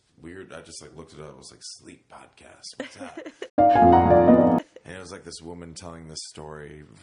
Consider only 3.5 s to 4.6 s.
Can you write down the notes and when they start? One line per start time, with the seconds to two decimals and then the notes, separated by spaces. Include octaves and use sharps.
3.58 D#4 D5 F5
3.75 F5 G#5
3.82 F2
3.92 F#5 A#5
4.05 F3
4.10 D5
4.28 B3 D#5
4.38 D5